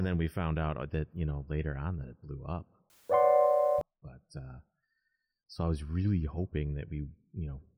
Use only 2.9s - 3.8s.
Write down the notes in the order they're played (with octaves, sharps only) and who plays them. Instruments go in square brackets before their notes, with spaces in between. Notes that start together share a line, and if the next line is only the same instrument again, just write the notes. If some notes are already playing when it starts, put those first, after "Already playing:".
[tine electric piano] B4 C#5 D5 F#5 C6